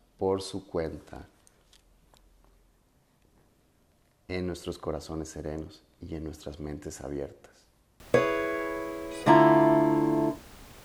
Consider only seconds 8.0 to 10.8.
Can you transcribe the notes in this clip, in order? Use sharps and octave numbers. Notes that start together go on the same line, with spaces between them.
E4 G#4 B4 C#5
D2 D3 A3 E4 F4 A#5